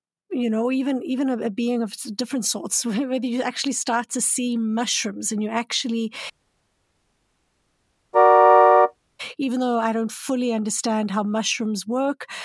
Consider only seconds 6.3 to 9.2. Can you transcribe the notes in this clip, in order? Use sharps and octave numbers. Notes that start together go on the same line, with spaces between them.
F#4 A#4 D5 A#5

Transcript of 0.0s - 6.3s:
you know, even even a, a, being of different sorts, whether you actually start to see mushrooms and you actually,